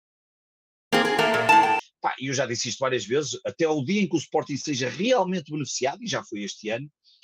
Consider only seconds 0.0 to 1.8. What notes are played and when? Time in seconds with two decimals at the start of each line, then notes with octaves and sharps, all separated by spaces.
0.92 A#3 C4 G#4
1.05 G#4
1.18 A3 A#3 A#4
1.34 A#2
1.49 A2 A5
1.63 G5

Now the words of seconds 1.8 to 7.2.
Pá, eu já disse isto várias vezes, até ao dia em que o Sporting seja realmente beneficiado, e já foi este ano,